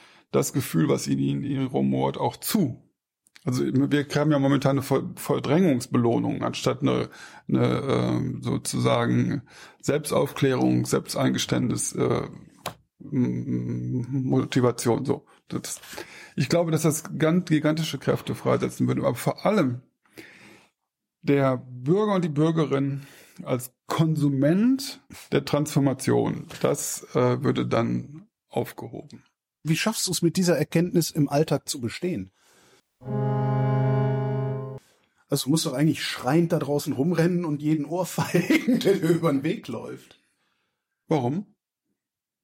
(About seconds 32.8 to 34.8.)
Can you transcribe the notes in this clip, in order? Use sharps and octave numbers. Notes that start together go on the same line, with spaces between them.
C3 G#3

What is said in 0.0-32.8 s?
das Gefühl, was ihnen ihnen rumort, auch zu. Also wir haben ja momentan eine Verdrängungsbelohnung anstatt eine, eine äh, sozusagen Selbstaufklärung, Selbsteingeständnis, äh, Motivation. So, ich glaube, dass das ganz gigantische Kräfte freisetzen würde. Aber vor allem der Bürger und die Bürgerin als Konsument der Transformation, das äh, würde dann aufgehoben. Wie schaffst du es mit dieser Erkenntnis im Alltag zu bestehen?